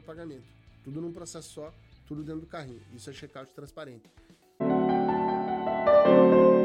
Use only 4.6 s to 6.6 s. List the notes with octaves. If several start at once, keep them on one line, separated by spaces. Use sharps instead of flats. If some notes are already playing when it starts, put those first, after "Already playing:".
Already playing: D3 F#3 A3 C4 E5
F#5
G5
A5
G5
F#5
E5
D5
D3 F#3 A3 C4 C5
C5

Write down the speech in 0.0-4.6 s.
o pagamento. Tudo num processo só, tudo dentro do carrinho. Isso é checkout transparente.